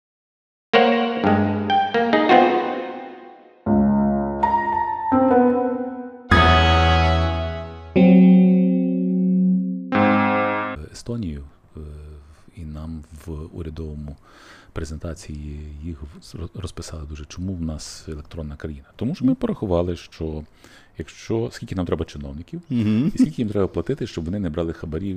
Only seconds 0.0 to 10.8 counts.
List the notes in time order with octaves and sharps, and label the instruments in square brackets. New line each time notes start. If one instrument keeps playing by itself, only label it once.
[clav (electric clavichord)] A#3 A#4 C5 C#5 F#5
G2 G#3
G5
A#3
D#4 G#4
B3 C4 F4 F#4
[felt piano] C#2
A#5
A5
C4
B3
[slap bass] E2 [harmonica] C#4 F#5 [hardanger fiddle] E5 [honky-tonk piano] D#6 G#6
[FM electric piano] F#3 C4
[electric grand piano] G#2 C4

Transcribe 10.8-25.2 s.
Естонію. Е, і нам в урядовому презентації їх розписали дуже, чому в нас електронна країна. Тому що ми порахували, що якщо скільки нам треба чиновників, і скільки їм треба платити, щоб вони не брали хабарів